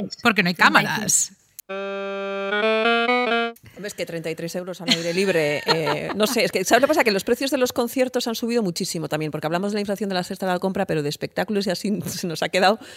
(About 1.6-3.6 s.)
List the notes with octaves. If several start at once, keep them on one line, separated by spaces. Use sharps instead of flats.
G3
G#3
A3
A#3
B3
A3
A#3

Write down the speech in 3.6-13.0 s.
Es que 33 euros al aire libre. eh, no sé, es que ¿sabes lo que pasa? Que los precios de los conciertos han subido muchísimo también, porque hablamos de la inflación de la cesta de la compra, pero de espectáculos y así se nos ha quedado